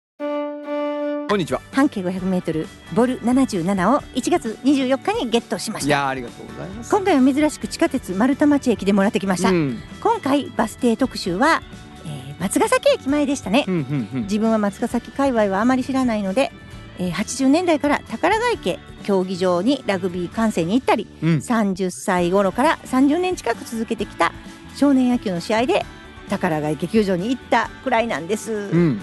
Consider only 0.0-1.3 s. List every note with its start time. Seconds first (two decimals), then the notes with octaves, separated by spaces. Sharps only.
0.20 D4
0.65 D4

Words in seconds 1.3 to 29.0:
こんにちは。半径 500m ボル77を1月24日にゲットしました。いやーありがとうございます。今回は珍しく地下鉄丸太町駅でもらってきました、うん。今回バス停特集は、えー松ヶ崎駅前でしたね、うんうんうん。自分は松ヶ崎界隈はあまり知らないので、えー80年代から宝ヶ池競技場にラグビー観戦に行ったりうん。30歳頃から30年近く続けてきた 少年野球の試合で宝ヶ池球場に行ったくらいなんです、うん。